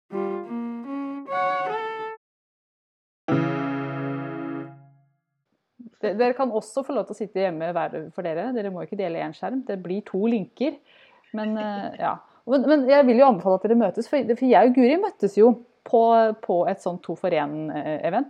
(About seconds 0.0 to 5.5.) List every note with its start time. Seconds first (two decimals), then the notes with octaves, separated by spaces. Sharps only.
0.12 G3 F4
0.45 A#3
0.86 C#4
1.28 C#5 F#5
1.69 A4
3.28 C#3 E3